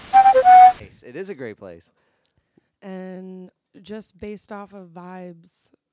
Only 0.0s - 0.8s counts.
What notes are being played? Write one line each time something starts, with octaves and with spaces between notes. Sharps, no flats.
G5
G5
C5
F#5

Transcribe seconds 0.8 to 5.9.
nice. It is a great place. and just based off of vibes